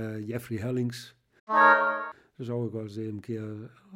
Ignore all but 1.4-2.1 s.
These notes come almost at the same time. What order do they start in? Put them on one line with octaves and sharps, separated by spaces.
A3 D#4 C#5 A#4